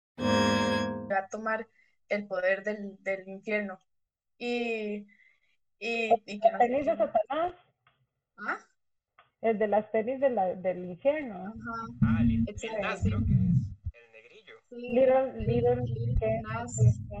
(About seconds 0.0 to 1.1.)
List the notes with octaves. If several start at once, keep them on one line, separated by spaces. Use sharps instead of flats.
E2 G#2 A#3 C5 G#6